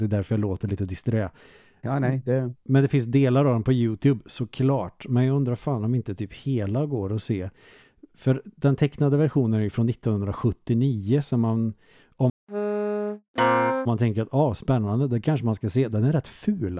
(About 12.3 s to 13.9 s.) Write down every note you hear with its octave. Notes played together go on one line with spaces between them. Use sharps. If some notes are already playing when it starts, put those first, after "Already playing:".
G#3
A#2 C4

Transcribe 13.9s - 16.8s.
man tänker att ah, spännande, det kanske man ska se. Den är rätt ful